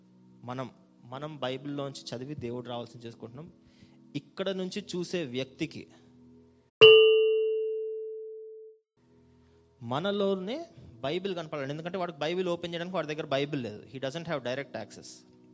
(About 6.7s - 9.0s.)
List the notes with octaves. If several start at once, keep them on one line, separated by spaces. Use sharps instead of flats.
A4 F7 F#7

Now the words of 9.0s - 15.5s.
మనలోనే బైబిల్ కనపడాలి. ఎందుకంటే వాడికి బైబిల్ ఓపెన్ చేయడానికి వాడి దగ్గర బైబిల్ లేదు. He doesn't have direct access